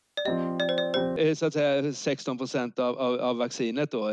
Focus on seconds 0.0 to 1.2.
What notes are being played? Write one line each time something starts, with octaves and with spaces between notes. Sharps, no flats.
D5
F3 C4 G4 D#5
D5
C5
D5
F3 C4 G4 C5